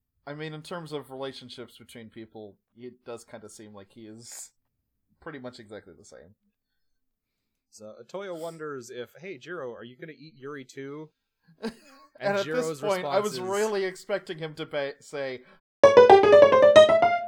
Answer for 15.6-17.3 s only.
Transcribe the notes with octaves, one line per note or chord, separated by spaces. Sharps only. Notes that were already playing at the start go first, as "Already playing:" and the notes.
C#5
B4
G4
G#4
D5
C#5
C5
D5
D#5
E5
F5